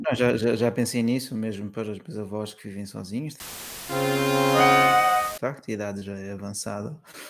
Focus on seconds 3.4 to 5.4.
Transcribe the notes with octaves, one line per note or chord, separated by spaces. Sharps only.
C#3 C4 F4
C5 D#5 F#5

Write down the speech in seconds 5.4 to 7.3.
facto, a idade já é avançada,